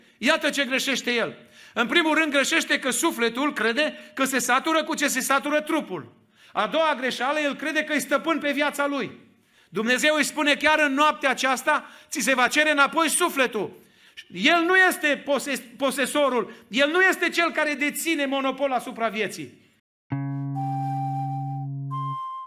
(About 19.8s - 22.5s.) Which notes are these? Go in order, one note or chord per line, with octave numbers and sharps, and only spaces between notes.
C#3
G5
C6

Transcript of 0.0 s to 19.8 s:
Iată ce greșește el. În primul rând greșește că sufletul crede că se satură cu ce se satură trupul. A doua greșeală, el crede că îi stăpân pe viața lui. Dumnezeu îi spune chiar în noaptea aceasta, ți se va cere înapoi sufletul. El nu este poses- posesorul, el nu este cel care deține monopol asupra vieții,